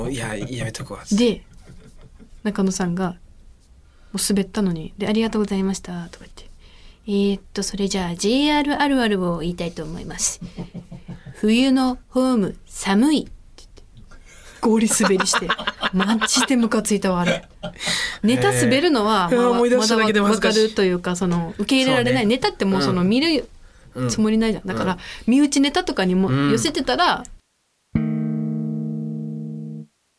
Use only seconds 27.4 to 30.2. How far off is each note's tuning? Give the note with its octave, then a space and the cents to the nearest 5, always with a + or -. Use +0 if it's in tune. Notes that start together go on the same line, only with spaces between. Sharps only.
D#3 +0 A3 +10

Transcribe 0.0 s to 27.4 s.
もう、いや、やめとくわ。で中野さんがもう滑ったのに「でありがとうございました」とか言って えーっと、それじゃあ JR あるあるを言いたいと思います。冬のホーム寒いって言って。ゴリ滑りして。マジでムカついたわ、あれ。ネタ滑るのは、えーまだわかるというか、その、受け入れられない。ねネタってもうその見るうんつもりないじゃん。だから、身内ネタとかにもうん寄せてたら、